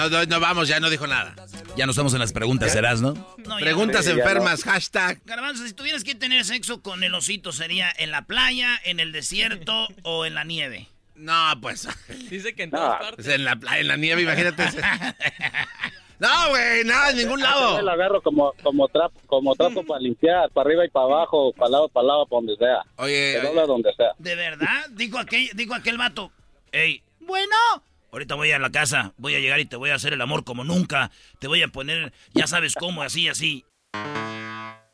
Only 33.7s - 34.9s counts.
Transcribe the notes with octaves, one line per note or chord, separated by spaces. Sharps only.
G#2
D3
A2